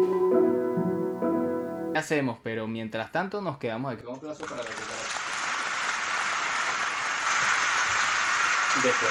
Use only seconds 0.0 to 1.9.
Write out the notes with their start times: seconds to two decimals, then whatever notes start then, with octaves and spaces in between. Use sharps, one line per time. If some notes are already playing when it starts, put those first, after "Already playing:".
Already playing: F#3 F#4
0.13 F#4
0.31 B3 E4
0.77 F#3
1.22 B3 E4